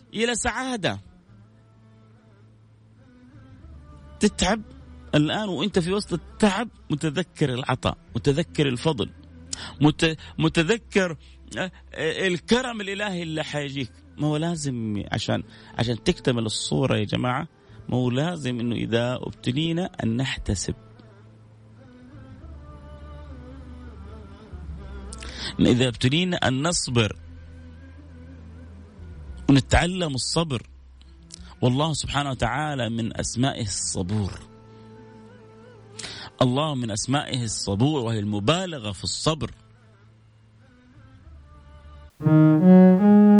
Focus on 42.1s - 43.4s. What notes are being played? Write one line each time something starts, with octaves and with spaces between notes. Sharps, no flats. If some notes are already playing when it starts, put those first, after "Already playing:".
D#3
F#3
G#3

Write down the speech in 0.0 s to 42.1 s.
إلى سعادة؟ تتعب؟ الآن وأنت في وسط التعب متذكر العطاء متذكر الفضل متذكر آه، الكرم الإلهي اللي حيجيك. ما هو لازم عشان عشان تكتمل الصورة يا جماعة ما هو لازم إنه إذا أبتلينا أن نحتسب. إذا أبتلينا أن نصبر ونتعلم الصبر والله سبحانه وتعالى من أسمائه الصبور. الله من أسمائه الصبور وهي المبالغة في الصبر.